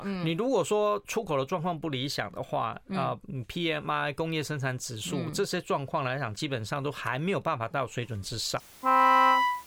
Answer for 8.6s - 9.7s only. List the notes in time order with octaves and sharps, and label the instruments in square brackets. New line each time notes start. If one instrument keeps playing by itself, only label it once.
[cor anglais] C4 [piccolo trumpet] B5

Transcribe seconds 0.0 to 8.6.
嗯，你如果说出口的状况不理想的话，啊，PMI 工业生产指数这些状况来讲，基本上都还没有办法到水准之上。